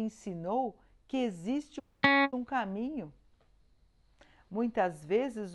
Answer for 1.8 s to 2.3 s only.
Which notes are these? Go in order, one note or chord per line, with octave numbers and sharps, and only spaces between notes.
C#4